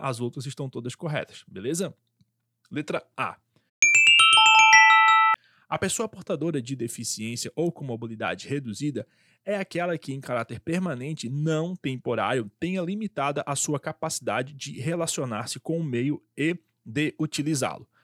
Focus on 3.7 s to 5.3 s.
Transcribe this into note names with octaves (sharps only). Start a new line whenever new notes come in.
D7
E7
F7
E6 G7
G7
A5
E7
A5 D7
A5 B6
E6
E6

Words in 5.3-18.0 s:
A pessoa portadora de deficiência ou com mobilidade reduzida é aquela que, em caráter permanente, não temporário, tenha limitada a sua capacidade de relacionar-se com o meio e de utilizá-lo.